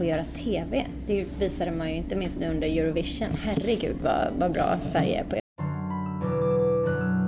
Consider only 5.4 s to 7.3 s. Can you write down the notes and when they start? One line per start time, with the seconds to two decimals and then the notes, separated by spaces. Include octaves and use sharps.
5.58 F#2 D3 F#3 C6
5.90 B5
6.06 E6
6.21 E2 B2 F#3 D6
6.32 E6
6.41 D6
6.50 E6
6.59 D6
6.83 F#2 D3 F#3 F#6
7.01 E6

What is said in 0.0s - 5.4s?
att göra TV. Det visade man ju inte minst nu under Eurovision. Herregud vad, vad bra Sverige är på att